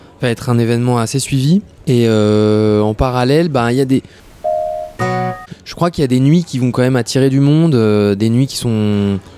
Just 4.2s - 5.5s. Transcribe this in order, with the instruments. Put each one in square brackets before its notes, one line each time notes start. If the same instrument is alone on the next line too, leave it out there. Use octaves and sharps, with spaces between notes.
[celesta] D#5 F5
[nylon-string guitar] B2 F#3 [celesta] F#5 D#6 A#6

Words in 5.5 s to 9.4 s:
je crois qu'il y a des nuits qui vont quand même attirer du monde, euh, des nuits qui sont